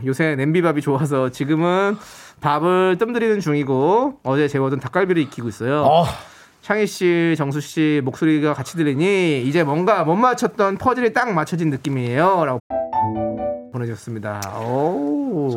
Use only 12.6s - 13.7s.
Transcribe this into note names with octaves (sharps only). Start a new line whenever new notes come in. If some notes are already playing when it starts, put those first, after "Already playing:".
B3 E5 G5
F#5 A5
A2
D5 F#5
B3
D5 F#5